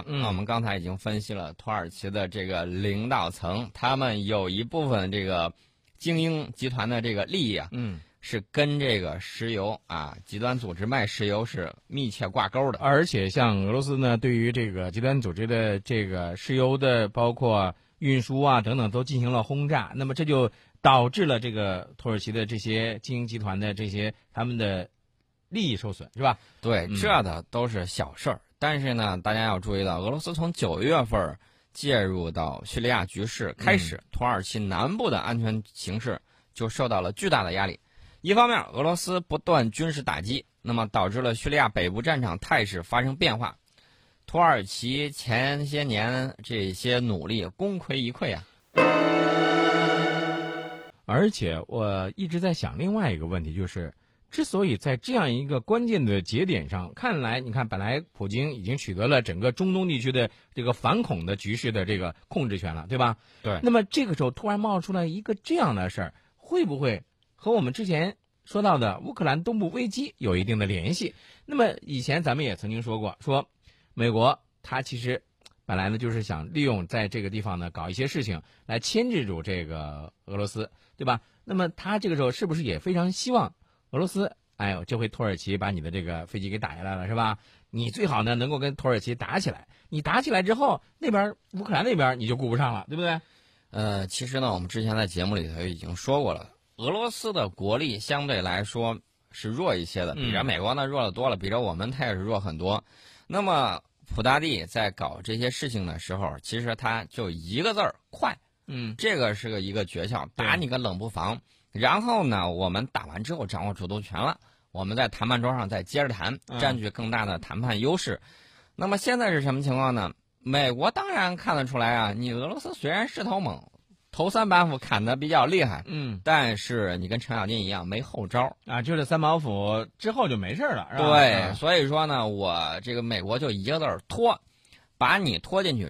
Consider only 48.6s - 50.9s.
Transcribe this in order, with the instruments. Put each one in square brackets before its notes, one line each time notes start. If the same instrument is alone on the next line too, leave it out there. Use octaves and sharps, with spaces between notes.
[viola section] E3 F#5 [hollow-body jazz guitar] D4 D#4 C5 [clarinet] A4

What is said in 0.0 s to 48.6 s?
嗯那我们刚才已经分析了土耳其的这个领导层，他们有一部分这个精英集团的这个利益啊，嗯，是跟这个石油啊极端组织卖石油是密切挂钩的。而且像俄罗斯呢，对于这个极端组织的这个石油的包括运输啊等等都进行了轰炸，那么这就导致了这个土耳其的这些精英集团的这些他们的利益受损，是吧？对，嗯这的都是小事儿。但是呢，大家要注意到，俄罗斯从九月份儿介入到叙利亚局势开嗯始，土耳其南部的安全形势就受到了巨大的压力。一方面，俄罗斯不断军事打击，那么导致了叙利亚北部战场态势发生变化。土耳其前些年这些努力功亏一篑啊！